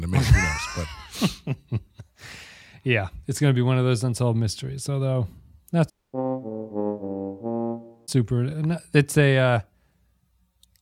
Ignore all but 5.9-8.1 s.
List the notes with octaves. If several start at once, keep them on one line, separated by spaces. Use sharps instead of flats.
C3
A2
G#2
G2
A#2